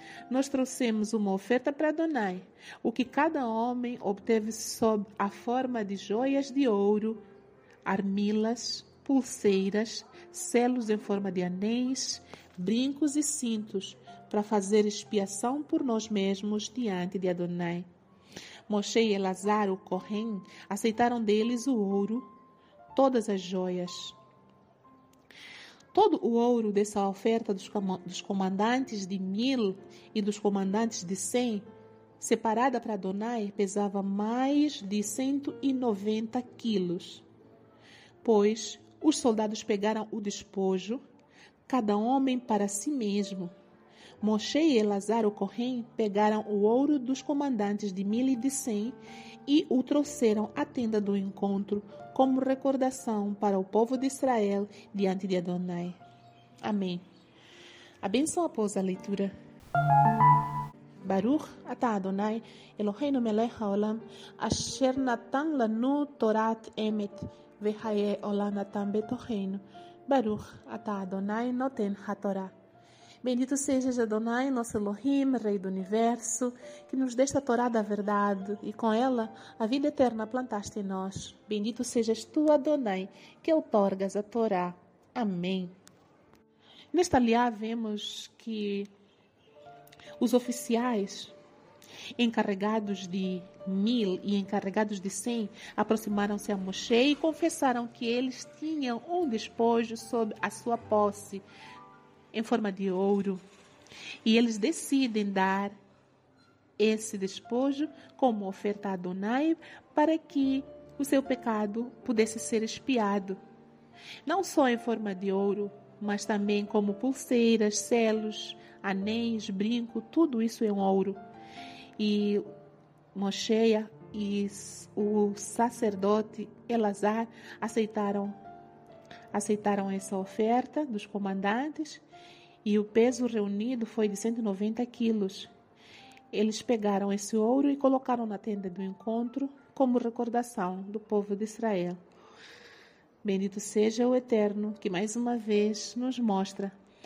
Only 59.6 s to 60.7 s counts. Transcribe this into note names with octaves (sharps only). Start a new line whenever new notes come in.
D3 F5
D3 G#5
A3 A5
D3 B5